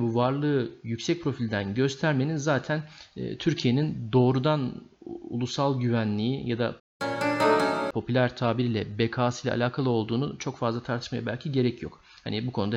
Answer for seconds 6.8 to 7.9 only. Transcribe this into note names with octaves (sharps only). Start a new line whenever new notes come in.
A#2 C#4
D4
F#3 A3 D#4
C#4